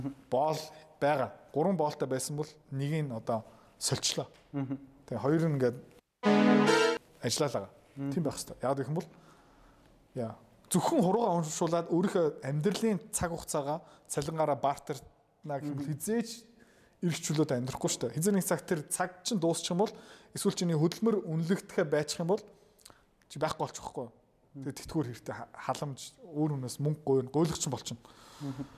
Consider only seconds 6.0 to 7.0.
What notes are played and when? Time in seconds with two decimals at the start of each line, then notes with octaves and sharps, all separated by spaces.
6.23 D3 G#3 B3
6.66 E4 A4 A#4 F6 G6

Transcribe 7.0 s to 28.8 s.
ажиллаа байгаа. Тийм байх хэрэгтэй. Яг гэх юм бол яа зөвхөн хуруугаа уншуулад өөрийнхөө амьдралын цаг хугацаагаа цалингаараа бартерна гэх юм хизээч эргчлөөд амьдрахгүй шүү дээ. Хизээ нэг цаг тэр цаг чинь дуусчих юм бол эсвэл чиний хөдөлмөр үнэлэгдэхэ байчих юм бол чи байхгүй болчих واخгүй. Тэгээд тэтгүүр хэрэгтэй халамж өөр хүнээс мөнгө гойно гойлгоч юм болчихно.